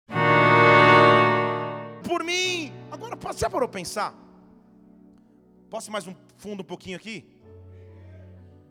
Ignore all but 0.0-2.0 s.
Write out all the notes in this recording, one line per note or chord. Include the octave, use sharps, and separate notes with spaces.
A#2 D#3 A3 D4 D#4 F#4